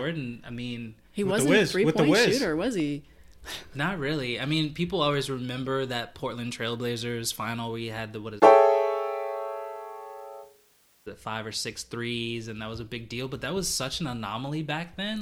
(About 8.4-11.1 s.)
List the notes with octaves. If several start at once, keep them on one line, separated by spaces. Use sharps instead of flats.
G#4 A4 C#5 E5 G5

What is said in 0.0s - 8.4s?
Jordan. I mean, He wasn't a three-point shooter, was he? Not really. I mean, people always remember that Portland Trailblazers final where you had the what is